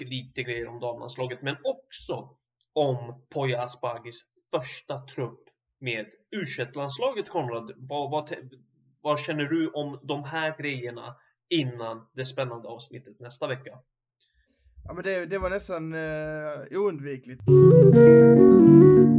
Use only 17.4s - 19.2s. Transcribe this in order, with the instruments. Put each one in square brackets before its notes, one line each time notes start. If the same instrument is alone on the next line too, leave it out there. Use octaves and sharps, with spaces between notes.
[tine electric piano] C#3 [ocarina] F#4
[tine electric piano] E3
[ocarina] B4
[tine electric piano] C#3 [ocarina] G4
[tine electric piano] A#3 [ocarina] A#4
[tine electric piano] E4
A#3
[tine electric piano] C#4 [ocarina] F#4
[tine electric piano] G3
[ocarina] E4
[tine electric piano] D3
[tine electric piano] D4 [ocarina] F#4
[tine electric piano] A#3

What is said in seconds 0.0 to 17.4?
lite grejer om damlandslaget, men också om Poya Asbagis första trupp med u landslaget Konrad. Vad, vad, vad känner du om de här grejerna innan det spännande avsnittet nästa vecka? Ja men det, det var nästan eh, oundvikligt.